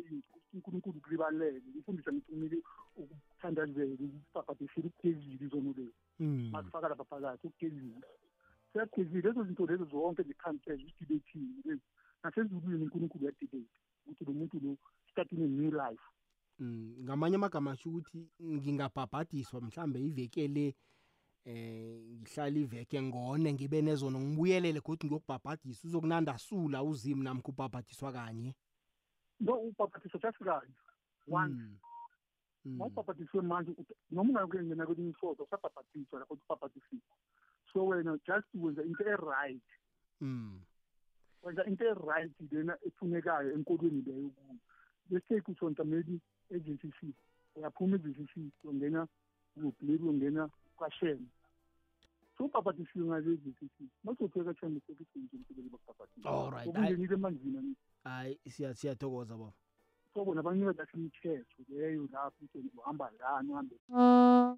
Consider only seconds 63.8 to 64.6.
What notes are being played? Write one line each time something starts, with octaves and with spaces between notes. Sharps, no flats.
B3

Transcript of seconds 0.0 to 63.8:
into ukuthi unkulunkulu kulibaleke umfundisa ngithi kumele ukuthandazele ukubhabhadisela ukugezile izono lezi Mm. makufaka lapha phakathi ukugezile siyagezile lezo zinto lezo zonke zikhansele udibethile lezi. Nasezulwini unkulunkulu uyadibete ukuthi lo muntu lo starting a new life. Mm, ngamanye amagama asho ukuthi ngingabhabhadiswa mhlambe iveke le eh ngihlala iveke ngone ngibe nezono ngibuyelele kodwa ngiyokubhabhadisa. Uzokunanda sula uzimi namkho ubhabhadiswa kanye? No ubhabhathiso just kanye one. Mm. Mm. mawubhabhatiswe manje ut- noma ungakungena kwelinye ifoto usabhabhatiswa lapho ubhabhatisile so wena just wenza into e-right. Mm. wenza into e-right lena efunekayo enkolweni leyo kuyo bese kusonta maybe e-J_C_C uyaphuma e-J_C_C uyongena kuphi maybe uyongena kwashem so ubhabhatisiwe ngale J_C_C masofika kashem sekusenje umsebenzi bakubhabhatisa Alright, okungenile emanzini hayi siya- siyathokoza baba. So bona bakunikeza kahle imithetho leyo lapho ukuthi uhamba lana uhambe